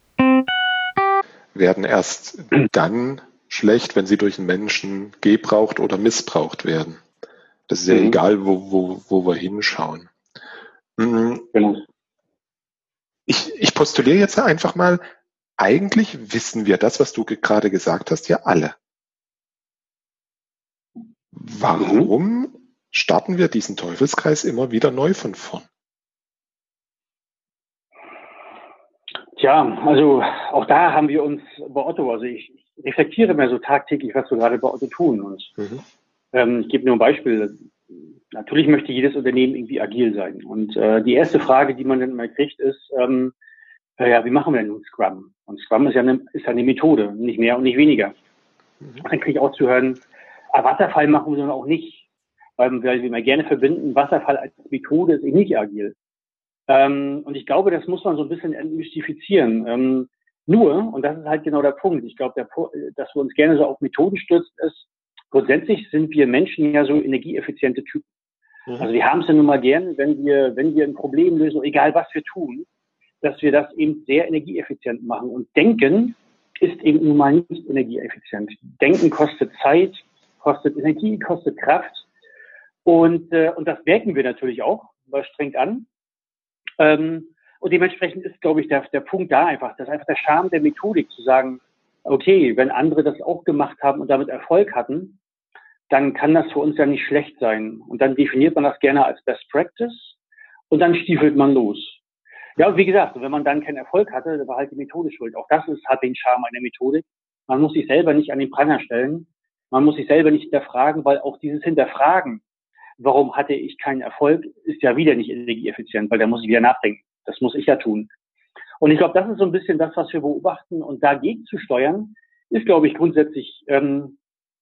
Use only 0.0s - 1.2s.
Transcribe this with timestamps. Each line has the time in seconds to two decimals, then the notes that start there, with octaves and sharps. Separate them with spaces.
0.19 C4
0.48 F#5
0.97 G4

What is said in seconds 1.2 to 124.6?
werden erst dann schlecht, wenn sie durch einen Menschen gebraucht oder missbraucht werden. Das ist ja mhm. egal, wo, wo, wo wir hinschauen. Mhm. Genau. Ich, ich postuliere jetzt einfach mal, eigentlich wissen wir das, was du gerade gesagt hast, ja alle. Warum starten wir diesen Teufelskreis immer wieder neu von vorn. Tja, also auch da haben wir uns bei Otto, also ich reflektiere mir so tagtäglich, was wir gerade bei Otto tun. Und mhm. ähm, ich gebe nur ein Beispiel. Natürlich möchte jedes Unternehmen irgendwie agil sein. Und äh, die erste Frage, die man dann mal kriegt, ist, ähm, äh, ja, wie machen wir denn nun Scrum? Und Scrum ist ja eine, ist ja eine Methode, nicht mehr und nicht weniger. Mhm. Dann kriege ich auch zu hören, ah, Wasserfall machen wir auch nicht, weil, weil wir immer gerne verbinden, Wasserfall als Methode ist eben nicht agil. Ähm, und ich glaube, das muss man so ein bisschen entmystifizieren. Ähm, nur, und das ist halt genau der Punkt, ich glaube, dass wir uns gerne so auf Methoden stürzen, ist, grundsätzlich sind wir Menschen ja so energieeffiziente Typen. Mhm. Also wir haben es ja nun mal gern, wenn wir, wenn wir ein Problem lösen, egal was wir tun, dass wir das eben sehr energieeffizient machen. Und Denken ist eben nun mal nicht energieeffizient. Denken kostet Zeit, kostet Energie, kostet Kraft. Und, äh, und das merken wir natürlich auch, weil strengt an. Ähm, und dementsprechend ist, glaube ich, der, der Punkt da einfach, das ist einfach der Charme der Methodik zu sagen, okay, wenn andere das auch gemacht haben und damit Erfolg hatten, dann kann das für uns ja nicht schlecht sein. Und dann definiert man das gerne als Best Practice und dann stiefelt man los. Ja, und wie gesagt, wenn man dann keinen Erfolg hatte, dann war halt die Methode schuld. Auch das ist, hat den Charme einer Methodik. Man muss sich selber nicht an den Pranger stellen. Man muss sich selber nicht hinterfragen, weil auch dieses Hinterfragen, warum hatte ich keinen Erfolg, ist ja wieder nicht energieeffizient, weil da muss ich wieder nachdenken. Das muss ich ja tun. Und ich glaube, das ist so ein bisschen das, was wir beobachten. Und dagegen zu steuern, ist, glaube ich, grundsätzlich, ähm,